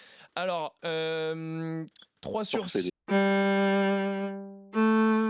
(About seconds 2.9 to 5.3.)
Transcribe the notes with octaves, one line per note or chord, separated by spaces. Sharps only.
G3
A3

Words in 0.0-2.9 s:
Alors, euh, 3 sur Forfait 6.